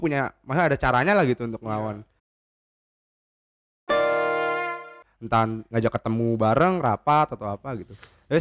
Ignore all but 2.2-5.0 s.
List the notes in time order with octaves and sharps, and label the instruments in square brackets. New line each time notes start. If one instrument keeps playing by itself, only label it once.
[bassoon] D#3 [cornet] F4 [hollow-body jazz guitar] D5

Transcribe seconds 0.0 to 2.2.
punya masa ada caranya lah gitu untuk ngelawan.